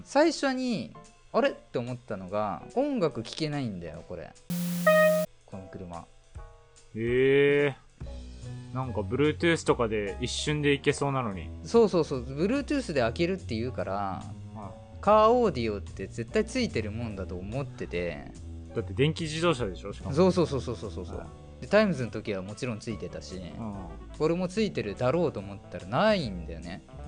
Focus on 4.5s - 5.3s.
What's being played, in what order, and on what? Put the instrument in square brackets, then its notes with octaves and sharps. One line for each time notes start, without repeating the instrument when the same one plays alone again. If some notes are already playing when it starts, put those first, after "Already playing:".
Already playing: [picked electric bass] F3
[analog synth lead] D#5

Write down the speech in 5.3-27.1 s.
この車ええー。なんか、Bluetooth とかで一瞬でいけそうなのに。そうそうそう Bluetooth で開けるって言うからは カーオーディオって絶対ついてるもんだと思ってていだって電気自動車でしょ？しかも。そうそうそうそうそうそうそうはいでタイムズの時はもちろんついてたしうん。これもついてるだろうと思ったらないんだよね